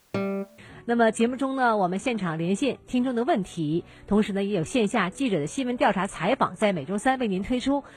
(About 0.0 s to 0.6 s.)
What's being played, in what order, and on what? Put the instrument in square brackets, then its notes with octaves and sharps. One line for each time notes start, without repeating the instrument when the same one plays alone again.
[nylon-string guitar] G3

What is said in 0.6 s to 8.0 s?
那么节目中呢，我们现场连线听众的问题，同时呢也有线下记者的新闻调查采访，在每周三为您推出。